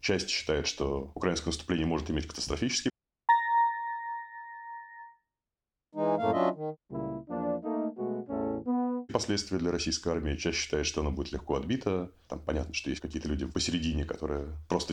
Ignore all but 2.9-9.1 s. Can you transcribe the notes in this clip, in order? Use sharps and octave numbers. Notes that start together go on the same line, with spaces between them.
A#5 A6 A#6
E3 G#3 D#4
F#2 A2 A3 A#3 F5
F#3 C#4 D4 F4 D#5 E5
D#3
C#2 A#2 C#3 G3 A#3 E4
E2 F3 A#3 D4
A3 A#3 D#4
B2 G#3 A3 B3 F#4
A1 E2 A2 A3 C#4 A4
B3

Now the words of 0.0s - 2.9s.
часть считает, что украинское наступление может иметь катастрофические